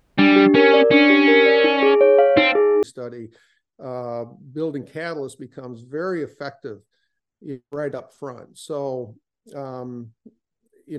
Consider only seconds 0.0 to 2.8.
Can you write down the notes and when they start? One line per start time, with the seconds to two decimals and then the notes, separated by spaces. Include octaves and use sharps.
0.18 G3 D4
0.36 G4
0.54 C#4 A#4
0.73 D5
0.91 C#4 D4
1.10 G4
1.28 A#4
1.46 D5
1.64 D#4
1.83 G#4
2.01 C#5
2.19 F5
2.37 C4 D#4
2.55 G#4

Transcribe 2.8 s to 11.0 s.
study uh, building catalyst becomes very effective right up front so um, you